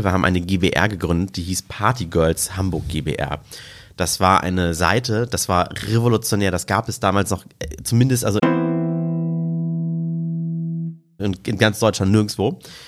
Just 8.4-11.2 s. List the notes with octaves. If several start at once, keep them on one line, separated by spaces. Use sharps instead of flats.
E3 B3 C4 E4 C5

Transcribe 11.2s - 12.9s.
in, in ganz Deutschland nirgendwo.